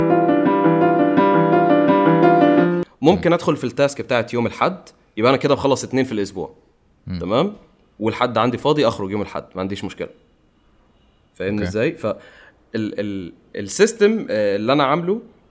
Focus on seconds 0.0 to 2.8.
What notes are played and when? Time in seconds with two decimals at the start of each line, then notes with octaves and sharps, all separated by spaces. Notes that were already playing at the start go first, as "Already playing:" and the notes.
Already playing: E3 G3
0.10 F4
0.28 D4
0.45 G3
0.64 E3
0.81 F4
0.99 D4
1.17 G3
1.34 E3
1.52 F4
1.69 D4
1.88 G3
2.06 E3
2.23 F4
2.41 D4
2.57 F3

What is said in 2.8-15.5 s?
ممكن أدخل في ال task بتاعت يوم الأحد يبقى أنا كده بخلص اتنين في الأسبوع. تمام؟ والحد عندي فاضي أخرج يوم الأحد. ما عنديش مشكلة. فاهمني. إزاي؟ ف ال ال ال system آه، اللي أنا عامله